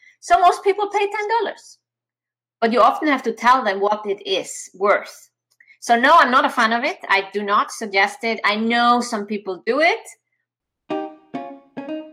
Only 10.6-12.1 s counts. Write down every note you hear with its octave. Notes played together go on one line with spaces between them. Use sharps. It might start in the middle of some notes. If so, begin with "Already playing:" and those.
D#4 G4
C#4 F4
C#4
D#4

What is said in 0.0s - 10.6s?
So most people pay ten dollars, but you often have to tell them what it is worth. So no, I'm not a fan of it. I do not suggest it. I know some people do it.